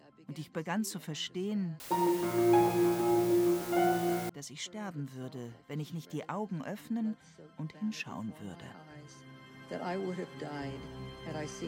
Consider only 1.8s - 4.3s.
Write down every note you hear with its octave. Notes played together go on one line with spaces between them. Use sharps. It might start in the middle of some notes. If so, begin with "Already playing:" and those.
F3 A#5
F3
A#2
A#2
F3 G#5
F3
A#2
A#2
F3
F3
A#2
A#2
F5
F3 F#5
F3
A#2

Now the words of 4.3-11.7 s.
dass ich sterben würde, wenn ich nicht die Augen öffnen und hinschauen würde.